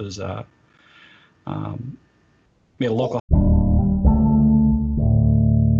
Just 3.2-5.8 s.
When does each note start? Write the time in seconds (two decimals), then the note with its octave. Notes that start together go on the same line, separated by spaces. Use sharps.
3.31 D1 D#2 G3 D4
3.79 G3
4.04 C#2 D3 E3 A3
4.97 D2 A2